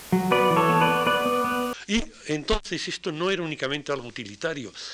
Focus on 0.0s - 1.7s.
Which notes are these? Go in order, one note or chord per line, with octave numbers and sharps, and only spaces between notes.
F#3
B3 B4 D5
E3
A4 C#5
B3
B4 D5
B3
B3 B4 D5
B3
B3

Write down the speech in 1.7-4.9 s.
Y entonces esto no era únicamente algo utilitario,